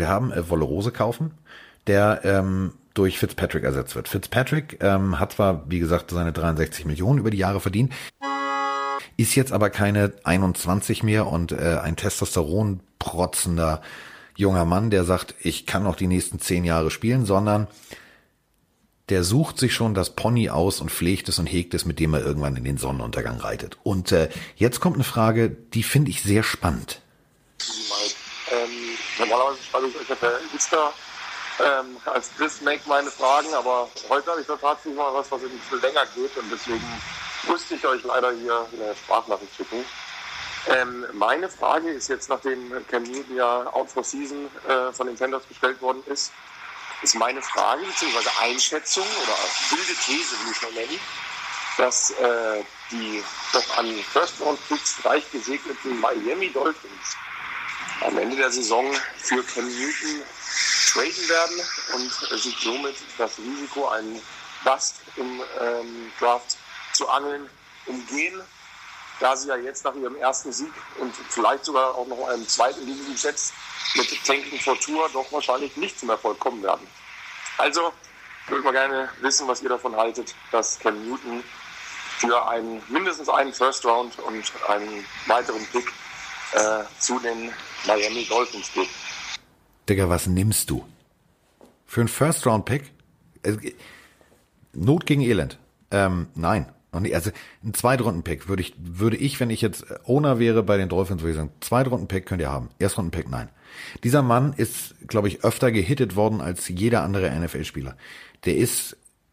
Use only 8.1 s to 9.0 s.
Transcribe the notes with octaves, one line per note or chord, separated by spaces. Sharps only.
C#4 G#4 G#5 B5